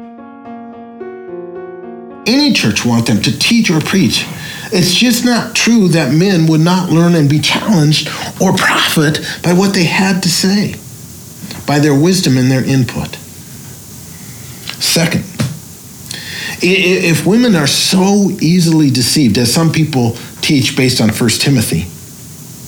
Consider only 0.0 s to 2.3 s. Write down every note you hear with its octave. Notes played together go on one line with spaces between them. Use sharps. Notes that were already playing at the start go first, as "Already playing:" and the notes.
Already playing: A#3
C#4
A#3
A#3
F#4
F3
F#4
A#3
C#4